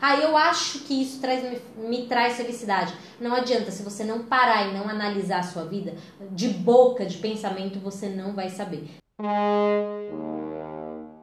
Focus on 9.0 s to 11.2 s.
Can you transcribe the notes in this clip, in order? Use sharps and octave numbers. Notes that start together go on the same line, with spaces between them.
G#3
D#2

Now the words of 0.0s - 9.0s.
Ah, acho que isso traz, me, me traz felicidade. Não adianta se você não parar parar e não analisar a sua vida, de boca, de pensamento, você não vai saber.